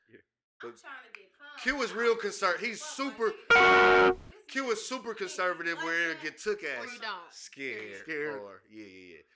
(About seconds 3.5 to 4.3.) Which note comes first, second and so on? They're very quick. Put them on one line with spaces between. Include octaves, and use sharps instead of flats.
A#4 F#5 F#4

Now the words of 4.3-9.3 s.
Q is super conservative where it get took ass. Or you don't. Scared. Scared. Or, yeah, yeah, yeah.